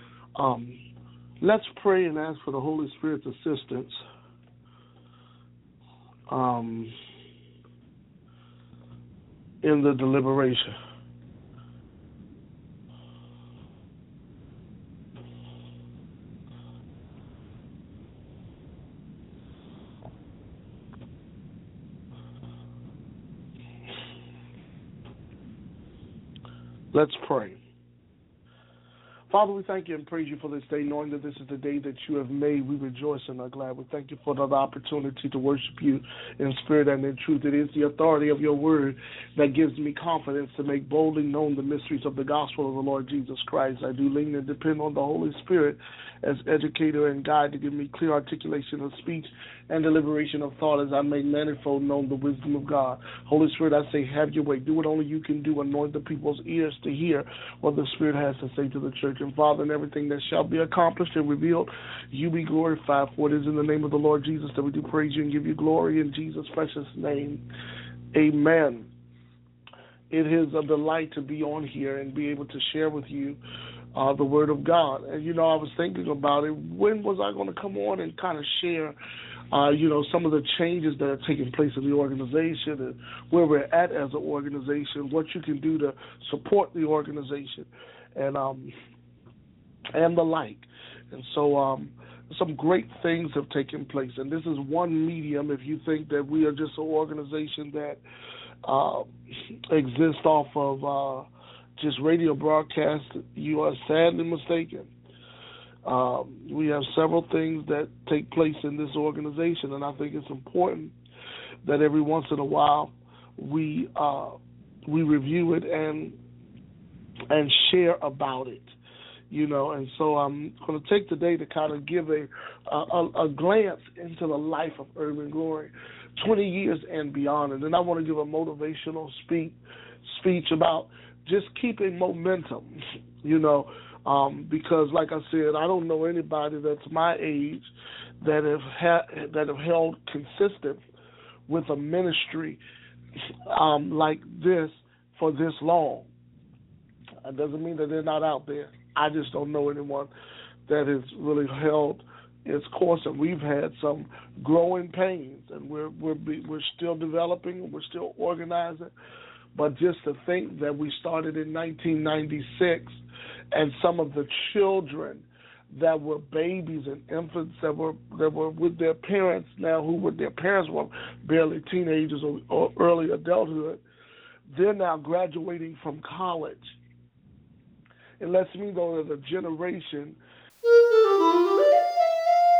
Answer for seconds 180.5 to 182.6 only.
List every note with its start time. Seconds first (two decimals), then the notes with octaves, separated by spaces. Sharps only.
180.63 A#4
180.90 A4
181.04 G4
181.18 E4
181.31 F4
181.45 G4
181.58 D5
181.72 F5
181.98 E5
182.26 F5